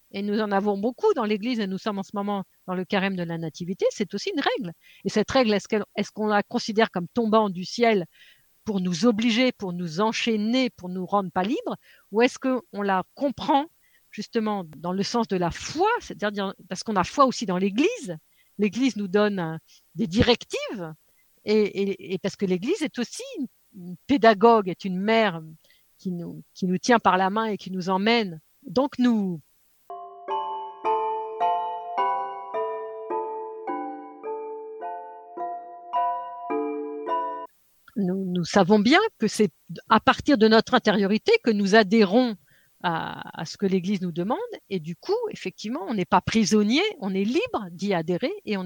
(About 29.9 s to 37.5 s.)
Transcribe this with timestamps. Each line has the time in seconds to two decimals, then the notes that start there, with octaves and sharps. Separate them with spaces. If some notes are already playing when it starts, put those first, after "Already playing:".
Already playing: G4 D5 F5 C6
30.28 G4 D5 A5 C6
30.84 F4 A4 E5 A5 C6
31.40 B4 F5 A5 C6
31.98 G4 C5 G5 B5
32.54 A4 E5 B5
33.10 F4 A4 D5 A5
33.67 D4 F4 C5 G5
34.23 A4 D5 A5
34.80 F4 C5 F5 A5
35.37 F4 B4 F5
35.93 C5 F5 B5
36.50 D4 F4 A4
37.06 F4 C5 E5 B5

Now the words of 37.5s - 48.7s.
nous, savons bien que c'est à partir de notre intériorité que nous adhérons à, à ce que l'Église nous demande. Et du coup, effectivement, on n'est pas prisonnier, on est libre d'y adhérer et on